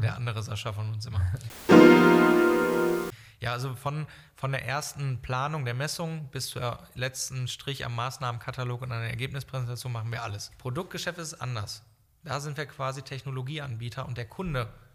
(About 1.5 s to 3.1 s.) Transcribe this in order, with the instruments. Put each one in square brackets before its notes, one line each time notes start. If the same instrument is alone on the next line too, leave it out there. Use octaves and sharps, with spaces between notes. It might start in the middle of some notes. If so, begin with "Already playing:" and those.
[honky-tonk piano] F3 G3 A#3 B3 D#4 F4